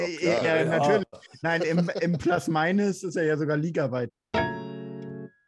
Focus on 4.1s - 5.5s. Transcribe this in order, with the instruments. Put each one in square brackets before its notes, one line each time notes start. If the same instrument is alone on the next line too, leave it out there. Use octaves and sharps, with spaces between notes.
[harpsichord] A#1 A#4 E5 [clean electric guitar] C#3 F#3 A3 [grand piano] A#5 G#6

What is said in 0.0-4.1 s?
doch Äh, klar. ja, Ja. natürlich. Nein, im, im Plus Minus ist er ja sogar ligaweit